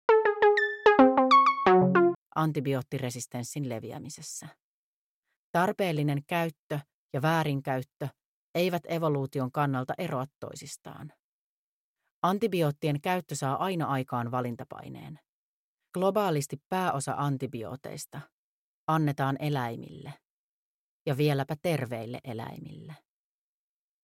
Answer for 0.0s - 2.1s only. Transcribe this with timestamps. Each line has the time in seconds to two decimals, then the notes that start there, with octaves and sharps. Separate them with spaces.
0.09 A4
0.25 G#4
0.42 G#4
0.57 A6
0.86 G#4
0.99 C4
1.18 C4
1.31 C#6
1.46 C#6
1.66 F#3
1.81 C#3
1.95 F4